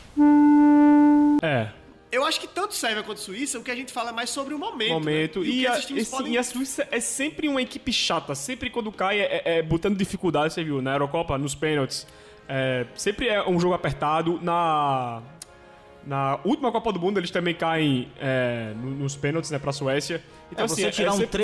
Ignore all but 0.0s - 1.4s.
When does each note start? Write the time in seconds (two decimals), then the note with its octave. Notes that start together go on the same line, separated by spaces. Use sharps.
0.17 D4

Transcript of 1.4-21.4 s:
É. Eu acho que tanto Sérvia quanto Suíça, o que a gente fala é mais sobre o momento. Momento. Né? E, e, a, esse, podem... e, a, Suíça é sempre uma equipe chata. Sempre quando cai é, é, é botando dificuldade, você viu, na Eurocopa, nos pênaltis. É, sempre é um jogo apertado. Na na última Copa do Mundo, eles também caem é, nos pênaltis, né, pra Suécia. Então, é, assim, você é tirar é sempre...